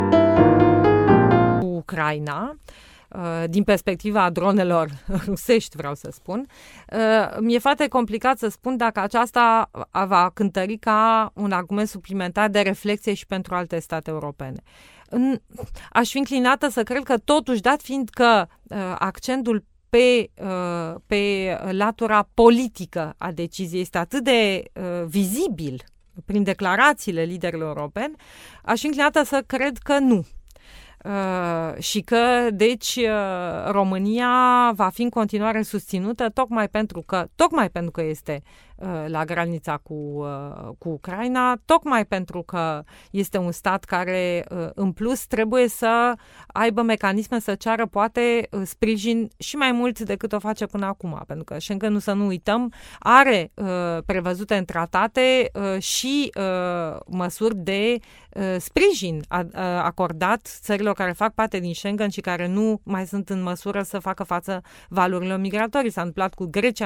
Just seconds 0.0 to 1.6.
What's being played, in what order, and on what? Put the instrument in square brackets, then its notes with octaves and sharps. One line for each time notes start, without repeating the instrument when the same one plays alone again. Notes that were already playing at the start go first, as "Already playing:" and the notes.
Already playing: [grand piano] G2 G3 A#3 F4
[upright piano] E4
[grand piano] G#1 G#2 E3 A#3 [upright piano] F4
[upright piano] F4
G#4
[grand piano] A#1 A#2 F3 G#3 C4 [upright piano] G4
[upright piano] F4